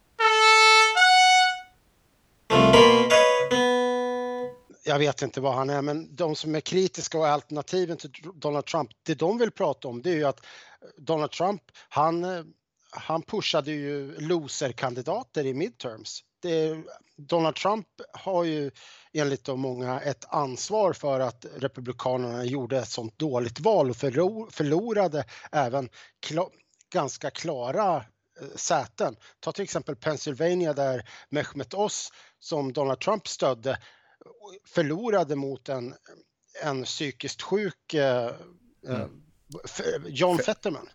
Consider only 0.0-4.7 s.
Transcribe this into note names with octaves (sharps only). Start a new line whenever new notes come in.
A4
F#5
C2 F3 A3
B2 A#3 A#4 B5 C6
B4 C#5 D#5 F5
B3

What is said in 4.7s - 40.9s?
jag vet inte vad han är, men de som är kritiska och alternativen till Donald Trump, det de vill prata om det är ju att eh, Donald Trump, han, eh, han pushade ju loserkandidater i midterms. Det, Donald Trump har ju enligt de många ett ansvar för att Republikanerna gjorde ett sånt dåligt val och förlorade även kla, ganska klara säten. Ta till exempel Pennsylvania där Mehmet Oz som Donald Trump stödde förlorade mot en, en psykiskt sjuk eh, eh mm. John Fetterman.